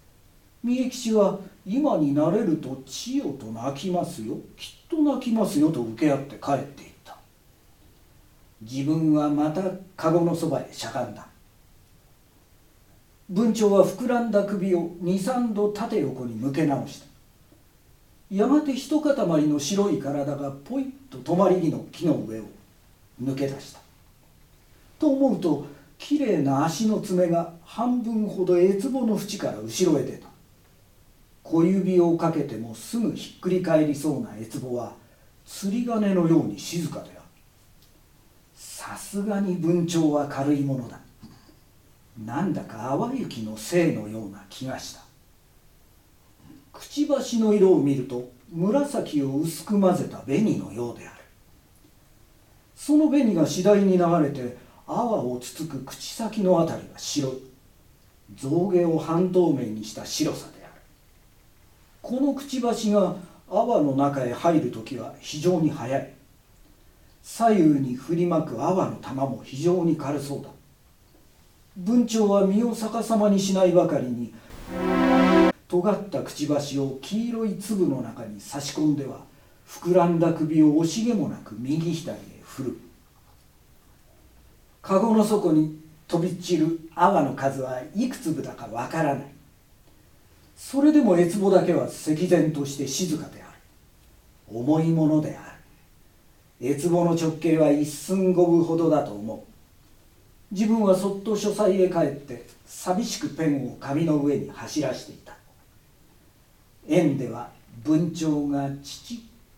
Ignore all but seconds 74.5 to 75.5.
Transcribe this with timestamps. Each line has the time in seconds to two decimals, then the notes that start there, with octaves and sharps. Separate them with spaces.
74.64 F#3 C4 E4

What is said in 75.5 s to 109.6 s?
尖ったくちばしを黄色い粒の中に差し込んでは膨らんだ首を惜しげもなく右左へ振る。籠の底に飛び散る泡の数はいく粒だかわからない。それでもえつぼだけは石然として静かである。重いものである。越棒の直径は一寸五分ほどだと思う。自分はそっと書斎へ帰って寂しくペンを紙の上に走らしていた。園では文鳥が父